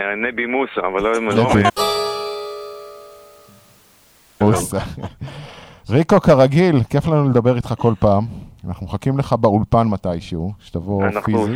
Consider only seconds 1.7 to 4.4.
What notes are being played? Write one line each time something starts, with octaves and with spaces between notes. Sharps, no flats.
G#4 A#4 D5 E5 D6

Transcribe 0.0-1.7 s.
נבי מוסא, אבל לא לא נבי.